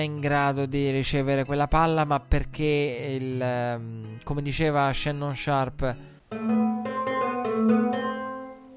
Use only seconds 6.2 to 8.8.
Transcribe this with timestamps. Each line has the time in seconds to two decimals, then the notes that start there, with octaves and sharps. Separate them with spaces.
6.31 A3
6.49 B3
6.85 C4
7.07 C4
7.21 B3
7.45 A3
7.69 B3
7.93 C4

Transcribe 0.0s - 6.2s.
in grado di ricevere quella palla, ma perché, il, um, come diceva Shannon Sharp